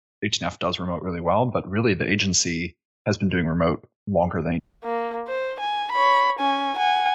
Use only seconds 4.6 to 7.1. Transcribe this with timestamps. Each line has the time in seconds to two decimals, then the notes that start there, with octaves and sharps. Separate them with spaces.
4.84 A#3
5.28 C5
5.60 G#5
5.92 C#5 B5
6.40 C#4 G#5
6.77 F#5 G#5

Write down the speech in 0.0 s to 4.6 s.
18F does remote really well, but really the agency has been doing remote longer than